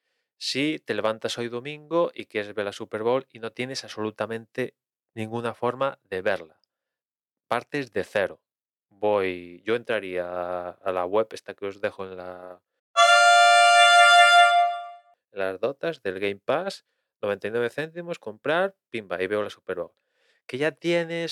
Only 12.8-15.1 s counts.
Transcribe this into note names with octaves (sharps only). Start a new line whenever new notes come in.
D5 F5